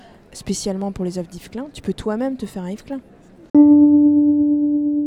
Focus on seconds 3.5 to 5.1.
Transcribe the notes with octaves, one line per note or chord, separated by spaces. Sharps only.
D4